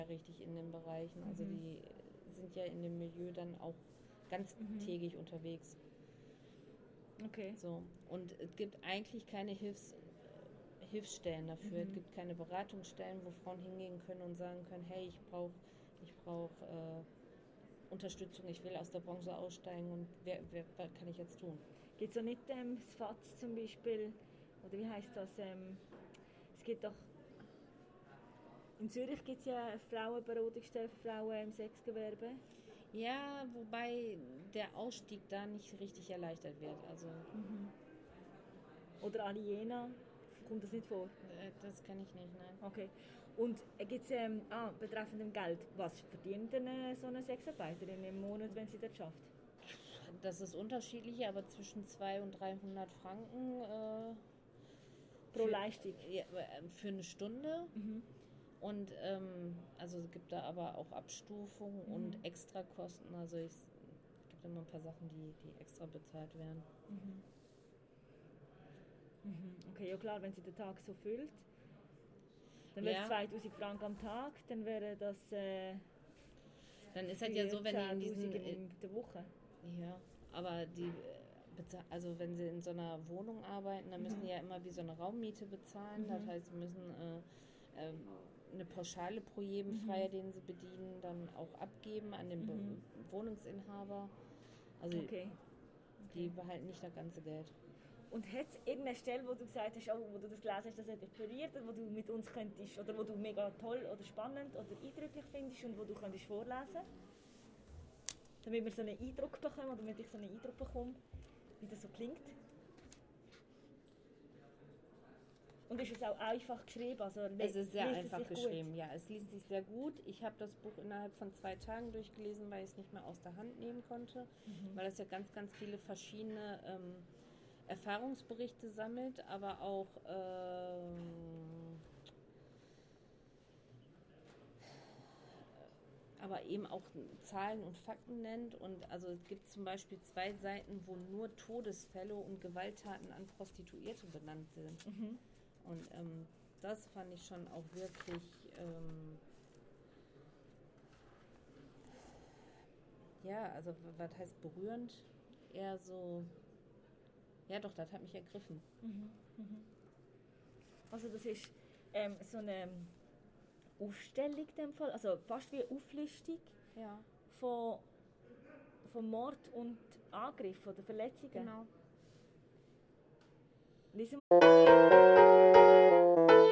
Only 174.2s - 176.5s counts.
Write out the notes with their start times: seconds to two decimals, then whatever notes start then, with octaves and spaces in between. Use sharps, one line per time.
174.31 F3
174.41 E3 B4 C#5
174.66 E3 A#4 C5
174.91 F#3 A#4 C5
175.16 G#4 A#4
175.54 G#4 A#4
175.91 F3
176.16 E3
176.28 A4 B4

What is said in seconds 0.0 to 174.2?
richtig in den Bereichen. Also Mhm. die sind ja in dem Milieu dann auch ganztägig unterwegs. Okay. So. Und es gibt eigentlich keine Hilfs, Hilfsstellen dafür. Mhm. Es gibt keine Beratungsstellen, wo Frauen hingehen können und sagen können, hey, ich brauche ich brauch, äh, Unterstützung, ich will aus der Branche aussteigen und wer, wer, was kann ich jetzt tun? Gibt es so nicht ähm, das FATS zum Beispiel, oder wie heißt das? Ähm, es gibt doch. In Zürich gibt es ja eine Frauenberatungsstelle für Frauen im Sexgewerbe. Ja, wobei der Ausstieg da nicht richtig erleichtert wird. Also Oder Aliena. Kommt das nicht vor? äh, das kann ich nicht, nein. Okay. Und gibt es, ähm, ah, betreffend dem Geld, was verdient denn äh, so eine Sexarbeiterin im Monat, wenn sie das schafft? Das ist unterschiedlich, aber zwischen 200 und 300 Franken äh, Pro Für- Leistung. ja, äh, für eine Stunde. Und ähm, also es gibt da aber auch Abstufungen und Extrakosten. Also ich, es gibt immer ein paar Sachen, die, die extra bezahlt werden. Okay, ja klar, wenn sie den Tag so füllt, dann wäre Ja. es 2000 Franken am Tag, dann wäre das äh, Dann ist halt ja so, wenn die in 14.000 diesen. in der Woche. Ja, aber die äh, also wenn sie in so einer Wohnung arbeiten, dann müssen die ja immer wie so eine Raummiete bezahlen. Das heißt, sie müssen äh, ähm, eine Pauschale pro jedem Freier, den sie bedienen, dann auch abgeben an den Be Wohnungsinhaber. Also Okay. die behalten nicht das ganze Geld. Und hat es irgendeine Stelle, wo du gesagt hast, oh, wo du das gelesen hast, das hat inspiriert, wo du mit uns könntest, oder wo du mega toll oder spannend oder eindrücklich findest und wo du könntest vorlesen? Damit wir so einen Eindruck bekommen, oder damit ich so einen Eindruck bekomme, wie das so klingt. Und ist es auch einfach geschrieben? Also, Es ist sehr einfach sich gut? geschrieben, ja. Es liest sich sehr gut. Ich habe das Buch innerhalb von zwei Tagen durchgelesen, weil ich es nicht mehr aus der Hand nehmen konnte, Mhm. weil es ja ganz, ganz viele verschiedene ähm, Erfahrungsberichte sammelt, aber auch ähm, aber eben auch Zahlen und Fakten nennt. Und also es gibt zum Beispiel zwei Seiten, wo nur Todesfälle und Gewalttaten an Prostituierte benannt sind. Und ähm, das fand ich schon auch wirklich ähm, ja, also was heißt berührend? Eher so ja doch, das hat mich ergriffen. Also das ist ähm, so eine Aufstellung in dem Fall, also fast wie eine Auflistung Ja, von, von Mord und Angriff oder Verletzungen. genau. Lesen